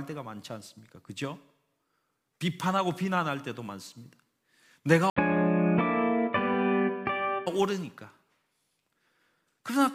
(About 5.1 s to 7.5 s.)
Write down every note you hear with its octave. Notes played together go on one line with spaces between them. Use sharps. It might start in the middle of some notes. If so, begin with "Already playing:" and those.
F3 G#3 D4 C#5 G#5
A#3 E4 A4 E5 D6
G3 B3 G4 B4 D5
G4 D5